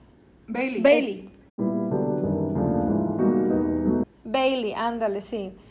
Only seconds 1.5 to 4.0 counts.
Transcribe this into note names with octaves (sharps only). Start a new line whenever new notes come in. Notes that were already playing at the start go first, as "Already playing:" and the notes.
A#2 G3 B3 E4
D3 F#3 B3 D4 G4
F#2 D#3 G3
D#2 C#3 F3 A3 D4
G#2 E3 G#3
B2 G3 A#3 D#4 F#4
E2 B2 G3 B3 D#4
B2 F#3 A3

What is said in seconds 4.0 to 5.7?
Bailey, ándale, sí.